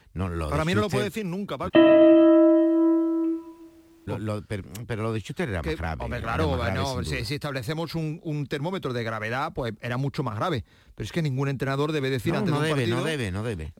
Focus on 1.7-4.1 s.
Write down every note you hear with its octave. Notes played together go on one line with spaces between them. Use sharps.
E4 D#5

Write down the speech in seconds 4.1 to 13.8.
lo- lo- pero, pero lo de Schuster era Que, más grave. hombre, claro, más grave, si, establecemos un, un termómetro de gravedad, pues era mucho más grave. Pero es que ningún entrenador debe decir No, ante no un debe, partido. no debe, no debe.